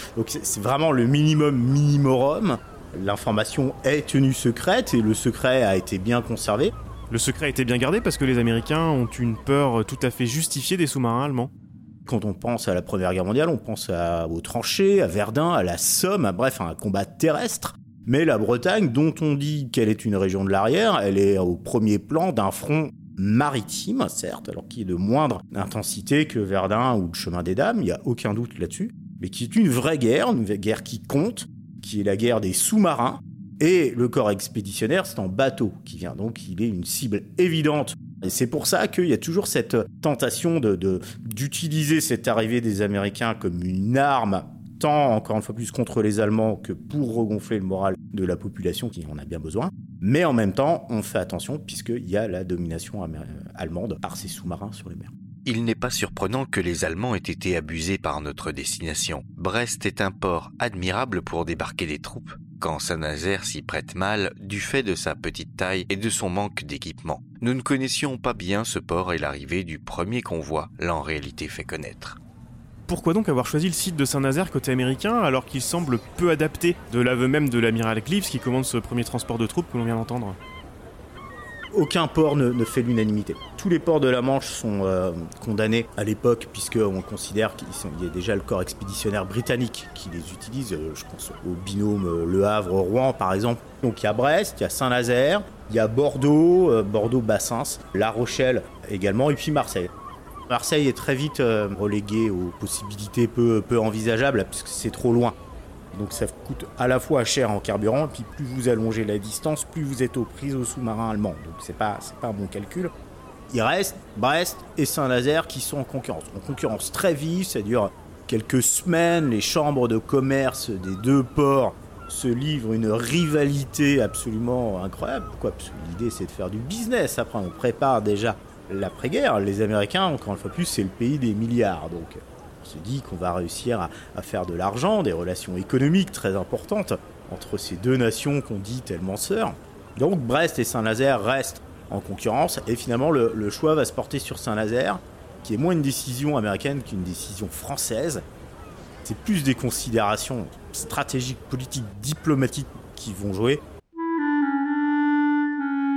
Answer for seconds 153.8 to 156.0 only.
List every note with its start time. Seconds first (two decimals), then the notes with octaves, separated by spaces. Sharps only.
153.95 E4
154.18 D4
154.42 C#4
154.65 D4
155.57 C#4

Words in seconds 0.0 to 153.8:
Donc c'est vraiment le minimum minimorum. L'information est tenue secrète et le secret a été bien conservé. Le secret a été bien gardé parce que les Américains ont une peur tout à fait justifiée des sous-marins allemands. Quand on pense à la Première Guerre mondiale, on pense aux tranchées, à Verdun, à la Somme, à, bref, à un combat terrestre. Mais la Bretagne, dont on dit qu'elle est une région de l'arrière, elle est au premier plan d'un front maritime, certes, alors qui est de moindre intensité que Verdun ou le chemin des Dames, il n'y a aucun doute là-dessus, mais qui est une vraie guerre, une guerre qui compte, qui est la guerre des sous-marins, et le corps expéditionnaire, c'est en bateau qui vient, donc il est une cible évidente. Et c'est pour ça qu'il y a toujours cette tentation de d'utiliser cette arrivée des Américains comme une arme tant, encore une fois plus, contre les Allemands que pour regonfler le moral de la population qui en a bien besoin. Mais en même temps, on fait attention puisqu'il y a la domination allemande par ces sous-marins sur les mers. Il n'est pas surprenant que les Allemands aient été abusés par notre destination. Brest est un port admirable pour débarquer des troupes, quand Saint-Nazaire s'y prête mal du fait de sa petite taille et de son manque d'équipement. Nous ne connaissions pas bien ce port et l'arrivée du premier convoi l'a en réalité fait connaître. Pourquoi donc avoir choisi le site de Saint-Nazaire côté américain alors qu'il semble peu adapté de l'aveu même de l'amiral Clips qui commande ce premier transport de troupes que l'on vient d'entendre? Aucun port ne, fait l'unanimité. Tous les ports de la Manche sont euh, condamnés à l'époque, puisqu'on considère qu'il y a déjà le corps expéditionnaire britannique qui les utilise. Euh, je pense au binôme euh, Le Havre-Rouen, par exemple. Donc il y a Brest, il y a Saint-Nazaire, il y a Bordeaux, Bordeaux-Bassins, La Rochelle également, et puis Marseille. Marseille est très vite euh, relégué aux possibilités peu, peu envisageables puisque c'est trop loin. Donc ça coûte à la fois cher en carburant, et puis plus vous allongez la distance, plus vous êtes aux prises aux sous-marins allemands. Donc c'est pas, c'est pas un bon calcul. Il reste Brest et Saint-Nazaire qui sont en concurrence. En concurrence très vive, ça dure quelques semaines. Les chambres de commerce des deux ports se livrent une rivalité absolument incroyable. Pourquoi? Parce que l'idée c'est de faire du business. Après, on prépare déjà l'après-guerre. Les Américains, encore une fois plus, c'est le pays des milliards. Donc on se dit qu'on va réussir à, faire de l'argent, des relations économiques très importantes entre ces deux nations qu'on dit tellement sœurs. Donc Brest et Saint-Nazaire restent en concurrence et finalement le, le choix va se porter sur Saint-Nazaire, qui est moins une décision américaine qu'une décision française. C'est plus des considérations stratégiques, politiques, diplomatiques qui vont jouer